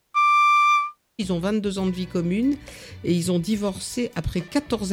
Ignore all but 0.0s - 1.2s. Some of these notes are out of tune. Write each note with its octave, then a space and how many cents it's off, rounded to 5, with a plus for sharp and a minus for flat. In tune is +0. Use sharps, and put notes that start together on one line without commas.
D6 +10